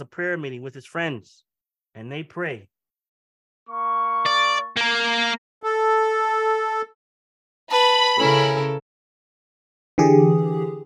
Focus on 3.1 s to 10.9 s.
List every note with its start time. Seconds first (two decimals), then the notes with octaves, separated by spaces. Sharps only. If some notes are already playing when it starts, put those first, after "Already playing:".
3.69 A#3 C#6
4.26 D5
4.77 A#3 A#4
5.63 A4
7.71 B4 A5 B5
8.19 C#3 C#4 E4 A4 A#4
9.98 D3 E3 G4 G#4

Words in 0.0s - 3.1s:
a prayer meeting with his friends and they pray.